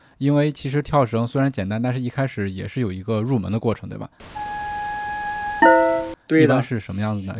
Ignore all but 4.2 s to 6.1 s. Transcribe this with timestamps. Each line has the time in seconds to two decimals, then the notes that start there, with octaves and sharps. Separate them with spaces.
4.37 G#5
5.62 E4 C5 E5